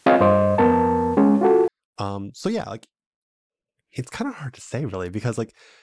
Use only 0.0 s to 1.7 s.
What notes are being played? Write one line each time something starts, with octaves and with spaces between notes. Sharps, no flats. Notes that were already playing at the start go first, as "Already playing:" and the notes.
C4 F4 G#4 C#5 D#5 F5
G2 C5 D#5
F2 B3 A#4 A5
G#3 C#4 G#4
F4 F#4 A4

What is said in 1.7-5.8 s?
Um, so yeah, like it's kind of hard to say really because like